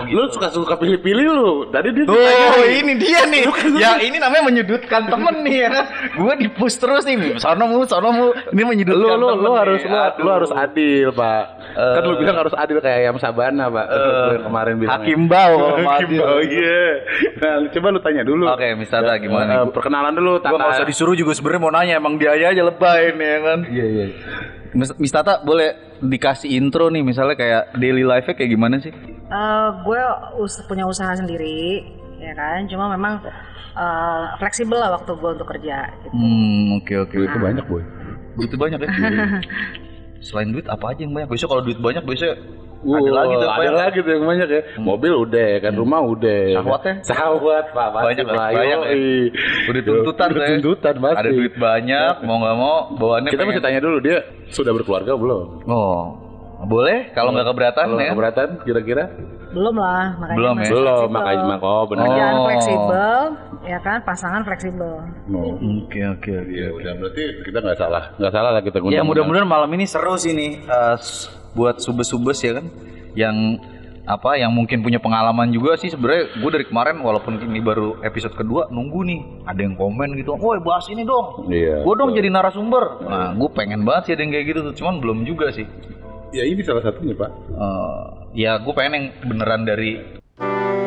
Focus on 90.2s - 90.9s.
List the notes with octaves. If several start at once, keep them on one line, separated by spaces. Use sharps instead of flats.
B2 G3 D4